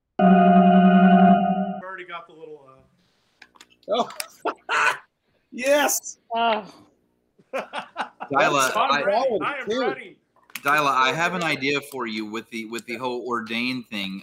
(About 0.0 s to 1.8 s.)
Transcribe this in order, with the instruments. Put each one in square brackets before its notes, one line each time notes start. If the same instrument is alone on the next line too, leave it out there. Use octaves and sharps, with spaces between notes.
[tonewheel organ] F#3 G3 D#5 F5 F#5